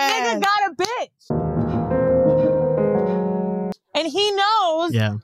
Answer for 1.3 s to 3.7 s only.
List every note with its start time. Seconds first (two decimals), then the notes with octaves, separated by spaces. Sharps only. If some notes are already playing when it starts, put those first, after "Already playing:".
Already playing: E1 D#2 D#3
1.40 E1
1.57 A#2
1.74 A#2
1.91 C4
2.08 C4
2.26 D#3
2.43 D#3
2.61 B3
2.77 G#3
2.95 F#3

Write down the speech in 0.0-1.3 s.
That nigga got a bitch.